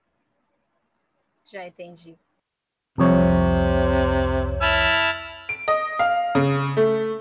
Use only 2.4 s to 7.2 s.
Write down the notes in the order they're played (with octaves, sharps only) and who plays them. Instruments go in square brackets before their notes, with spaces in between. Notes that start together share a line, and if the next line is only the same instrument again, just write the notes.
[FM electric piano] C2 F2 C#5 [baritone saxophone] C3
[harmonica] E4 A5 F6
[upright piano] D7
D#5
F5
C#3
A3